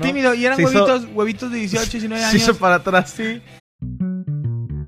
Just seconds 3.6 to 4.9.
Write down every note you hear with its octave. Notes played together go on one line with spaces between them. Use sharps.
B1
F#3
D3
A#2
D2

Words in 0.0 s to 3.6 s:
Tímido. Y eran Se hizo- huevitos, huevitos de 18, 19 Se años. hizo para atrás. Sí.